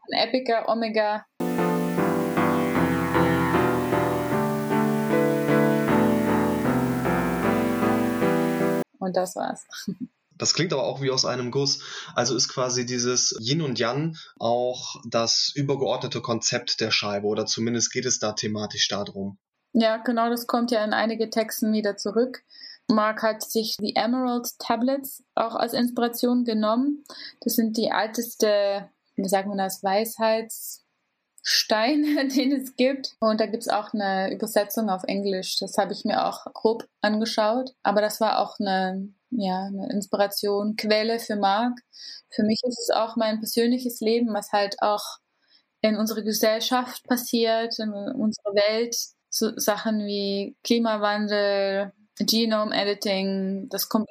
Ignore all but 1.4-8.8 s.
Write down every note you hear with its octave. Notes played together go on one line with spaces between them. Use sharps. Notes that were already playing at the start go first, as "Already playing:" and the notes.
Already playing: F3 B3 D4 A4
F3 B3 D4 A4
G2 E3 G3 B3 F4
G2 E3 G3 B3 F4
F2 C3 E3
F2 C3 E3
E2 B2 G3 D4 F4
E2 B2 G3 D4 F4
D3 A3 D4 G4
D3 A3 D4 G4
D3 A3 E4 B4
D3 A3 E4 B4
E2 B2 A3 D4
E2 B2 A3 D4
C2 C3 F3 B3
C2 C3 F3 B3
A2 G3 B3
A2 G3 B3
E3 G3 B3
E3 G3 B3